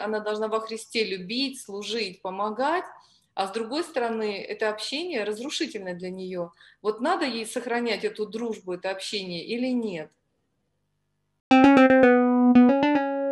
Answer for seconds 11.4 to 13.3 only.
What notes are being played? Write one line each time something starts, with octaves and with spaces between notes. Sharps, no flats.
C4
C#4
C4
C4
B3
B3
C#4
D4
C#4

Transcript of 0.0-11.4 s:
она должна во Христе любить, служить, помогать, а с другой стороны, это общение разрушительное для нее. Вот надо ей сохранять эту дружбу, это общение или нет?